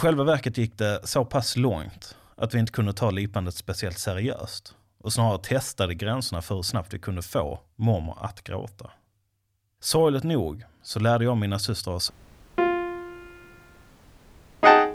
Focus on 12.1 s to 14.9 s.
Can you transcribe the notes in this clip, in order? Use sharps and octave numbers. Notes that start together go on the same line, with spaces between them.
F4
D#4 G#4 D#5 F#5 G5 A5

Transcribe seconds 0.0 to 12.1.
själva verket gick det så pass långt att vi inte kunde ta lipandet speciellt seriöst och snarare testade gränserna för hur snabbt vi kunde få mormor att gråta. Sorgligt nog så lärde jag mina systrar oss